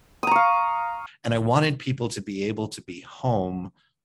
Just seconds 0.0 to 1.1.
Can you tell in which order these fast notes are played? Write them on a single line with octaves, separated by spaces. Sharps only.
D#6 A#5 C#6 F5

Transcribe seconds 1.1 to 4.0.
And i wanted people to be able to be home